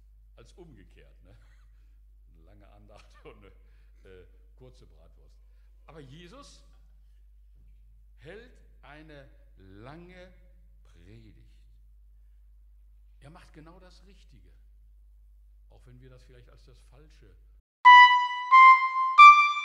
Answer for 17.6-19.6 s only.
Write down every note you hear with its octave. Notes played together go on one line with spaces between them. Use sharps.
B5
C6
D6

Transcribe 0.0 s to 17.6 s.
als umgekehrt. Ne? Eine lange Andacht und eine äh, kurze Bratwurst. Aber Jesus hält eine lange Predigt. Er macht genau das Richtige, auch wenn wir das vielleicht als das Falsche